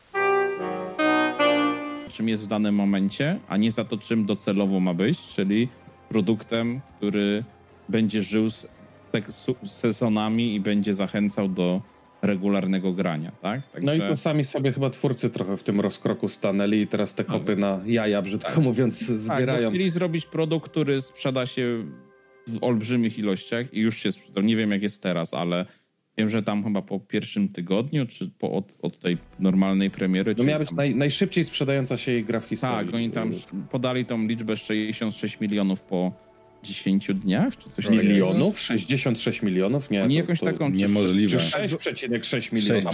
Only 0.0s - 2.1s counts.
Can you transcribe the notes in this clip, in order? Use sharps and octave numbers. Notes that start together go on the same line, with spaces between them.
B2 F#3 G4
G#2 D#3 F#3
B2 F#3 D#4
A#2 F3 D4